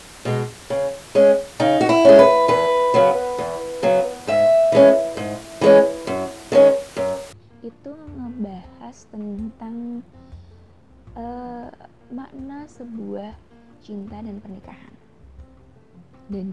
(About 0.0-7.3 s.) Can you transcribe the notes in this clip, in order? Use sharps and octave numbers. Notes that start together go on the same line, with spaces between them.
B2 G#3
C#3
G#3 C#4
C#3 D#4
F#4
E4
G#3 C#4
B4
E2 B4
C#3 F#3 B3
E2
C#3 F#3 B3
G#2 E5
E3 G#3 C#4
G#2
E3 G#3 C#4
F#2
D#3 G#3 C#4
F#2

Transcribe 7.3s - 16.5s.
itu ngebahas tentang uh, makna sebuah cinta dan pernikahan. Dan